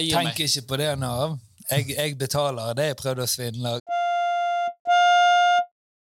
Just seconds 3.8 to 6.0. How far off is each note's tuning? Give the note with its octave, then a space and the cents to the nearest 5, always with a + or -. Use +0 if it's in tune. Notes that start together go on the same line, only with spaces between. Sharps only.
F5 -5
F5 +20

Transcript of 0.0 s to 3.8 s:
Jeg gir Tenk meg. ikke på det, Nav. Jeg, jeg betaler det jeg prøvde å svindle.